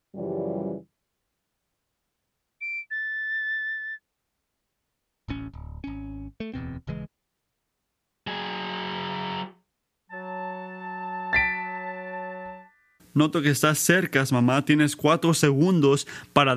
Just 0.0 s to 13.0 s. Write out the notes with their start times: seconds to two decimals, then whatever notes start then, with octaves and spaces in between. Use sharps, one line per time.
0.15 F#2 C#3 E3 F3 G3
2.61 D7
2.91 A6
5.28 D1 A1 C#4
5.54 D1
5.84 G#1 C#4
6.40 A3
6.54 D1 E2 B2 C4
6.87 D#1 C#3 E3 G#3
8.27 F#3 G#4
10.11 F#3 A5
11.33 A6 B6 D7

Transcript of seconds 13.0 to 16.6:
noto que estás cerca, mamá, tienes cuatro segundos para